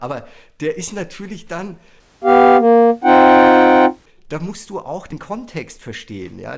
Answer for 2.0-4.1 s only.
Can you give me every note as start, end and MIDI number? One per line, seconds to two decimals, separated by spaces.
2.24 2.57 59
2.24 2.57 67
2.24 2.57 77
2.58 2.90 58
3.04 3.85 60
3.04 3.85 63
3.04 3.85 65
3.04 3.85 78
3.04 3.85 79